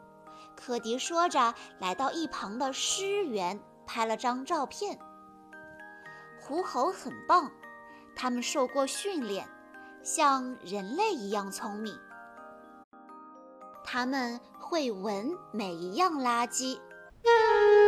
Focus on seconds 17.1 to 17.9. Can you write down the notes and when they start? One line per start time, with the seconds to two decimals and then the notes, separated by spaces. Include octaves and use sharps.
17.25 A#4
17.37 A4
17.49 G#4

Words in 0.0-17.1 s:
科迪说着，来到一旁的狮园，拍了张照片。狐猴很棒，它们受过训练，像人类一样聪明。它们会闻每一样垃圾，